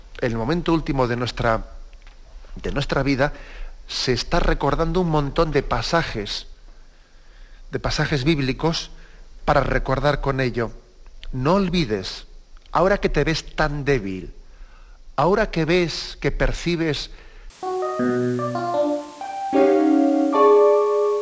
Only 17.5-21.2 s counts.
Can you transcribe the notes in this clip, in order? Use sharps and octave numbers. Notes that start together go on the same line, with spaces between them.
F#4
D#5
B2
D5
F4
D4
G5
C#4 D#4 G4 C#5 F5 F#5
G#4 D5 A5 C#6 D6